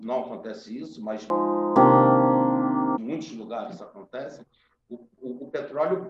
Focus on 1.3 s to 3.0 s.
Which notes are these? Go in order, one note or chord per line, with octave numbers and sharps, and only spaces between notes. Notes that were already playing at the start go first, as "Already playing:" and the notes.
Already playing: F3 G#3 D#4
C3 D#3 A#3 D4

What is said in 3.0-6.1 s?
em muitos lugares acontece, o, o, o petróleo